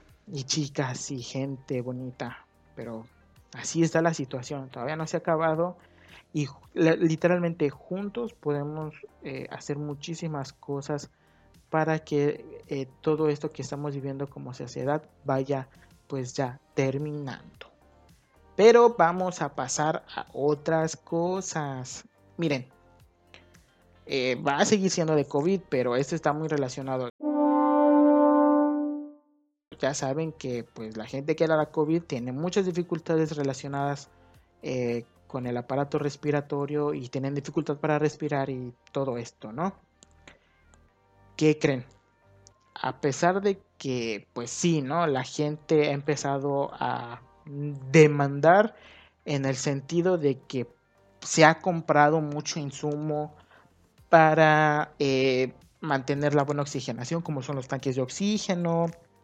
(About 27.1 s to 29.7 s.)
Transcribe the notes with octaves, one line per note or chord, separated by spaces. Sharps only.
C4 D4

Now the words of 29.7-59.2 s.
Ya saben que pues la gente que era la COVID tiene muchas dificultades relacionadas eh, con el aparato respiratorio y tienen dificultad para respirar y todo esto, ¿no? ¿Qué creen? A pesar de que, pues sí, ¿no? La gente ha empezado a demandar en el sentido de que se ha comprado mucho insumo para eh, mantener la buena oxigenación, como son los tanques de oxígeno,